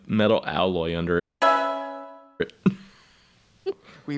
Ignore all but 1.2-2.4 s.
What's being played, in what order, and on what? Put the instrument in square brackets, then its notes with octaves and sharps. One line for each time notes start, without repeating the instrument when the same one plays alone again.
[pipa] C#4 B4 E5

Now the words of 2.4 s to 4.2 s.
it we